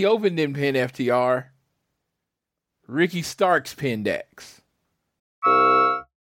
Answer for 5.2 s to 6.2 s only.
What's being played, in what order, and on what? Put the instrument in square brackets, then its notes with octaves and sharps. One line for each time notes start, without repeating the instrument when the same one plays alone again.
[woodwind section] C2 F5 C#6 E6